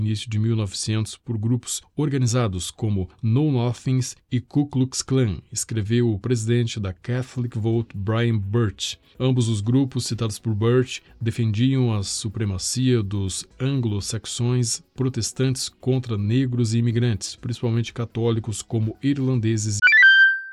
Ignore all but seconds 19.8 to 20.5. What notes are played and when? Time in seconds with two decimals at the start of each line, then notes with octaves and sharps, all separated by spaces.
19.82 F#6
19.87 D7
19.92 A6
19.97 B6
20.03 G6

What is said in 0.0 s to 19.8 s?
início de 1900 por grupos organizados como Know Nothings e Ku Klux Klan, escreveu o presidente da Catholic Vote, Brian Birch. Ambos os grupos citados por Birch defendiam a supremacia dos anglo-saxões protestantes contra negros e imigrantes, principalmente católicos como irlandeses